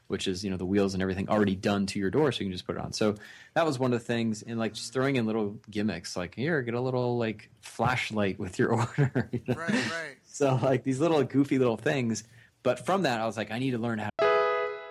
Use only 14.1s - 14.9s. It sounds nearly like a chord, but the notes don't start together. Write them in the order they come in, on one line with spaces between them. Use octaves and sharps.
E5 G#4 B4